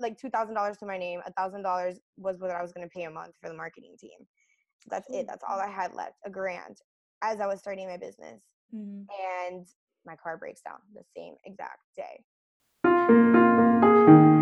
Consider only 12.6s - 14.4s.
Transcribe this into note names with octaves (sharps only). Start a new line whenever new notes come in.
F4
A#3
F4
A#3
G#4
D#3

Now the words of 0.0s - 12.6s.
like two thousand dollars to my name a thousand dollars was what i was going to pay a month for the marketing team that's it that's all i had left a grand as i was starting my business Mhm. and my car breaks down the same exact day